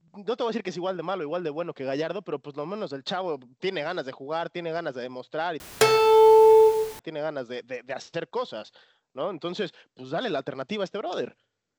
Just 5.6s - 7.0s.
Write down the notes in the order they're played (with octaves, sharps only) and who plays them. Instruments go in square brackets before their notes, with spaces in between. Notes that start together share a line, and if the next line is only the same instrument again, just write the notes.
[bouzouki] A4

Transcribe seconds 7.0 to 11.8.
tiene ganas de, de- de hacer cosas, ¿no? Entonces, pues dale la alternativa a este brother.